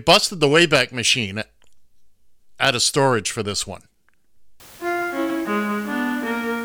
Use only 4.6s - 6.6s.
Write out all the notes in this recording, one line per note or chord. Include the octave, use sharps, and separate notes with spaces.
F4 F5
C#4 E4
G#3
B3 D4
A#3 A#4